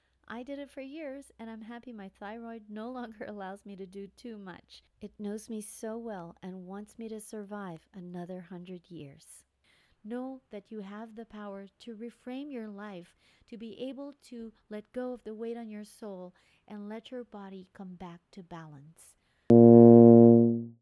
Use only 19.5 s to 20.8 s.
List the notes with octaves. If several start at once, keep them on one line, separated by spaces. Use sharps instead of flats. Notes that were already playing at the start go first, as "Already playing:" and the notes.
Already playing: A#2